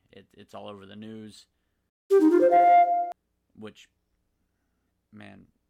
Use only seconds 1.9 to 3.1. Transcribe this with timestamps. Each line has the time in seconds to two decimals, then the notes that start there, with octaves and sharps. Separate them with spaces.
2.11 G4
2.21 D#4
2.31 F4
2.41 C5
2.51 F5